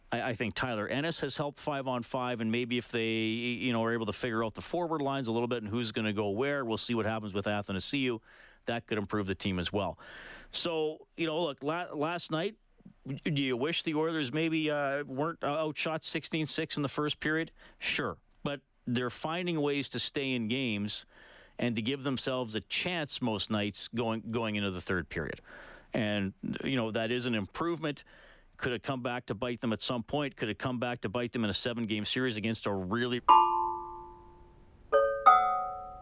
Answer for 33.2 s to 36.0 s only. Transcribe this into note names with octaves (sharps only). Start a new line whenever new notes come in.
F4 A5 B5 C6 D6
A4 C#5
C5 F#5 G5 D#6 E6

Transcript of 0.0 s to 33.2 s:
I, I, think Tyler Ennis has helped five on five, and maybe if they, you know, are able to figure out the forward lines a little bit and who's going to go where, we'll see what happens with Athanasiu. That could improve the team as well. So, you know, look, la- last night, do you wish the Oilers maybe uh, weren't outshot 16-6 in the first period? Sure, but they're finding ways to stay in games and to give themselves a chance most nights going going into the third period. And you know that is an improvement. Could it come back to bite them at some point? Could it come back to bite them in a seven game series against a really,